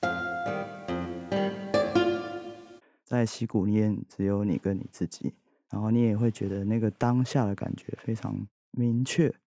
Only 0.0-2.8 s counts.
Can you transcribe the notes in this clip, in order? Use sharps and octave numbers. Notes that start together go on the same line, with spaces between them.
F2 F5
D#3 G3
F2
D#3 G3
D#2 D5
F4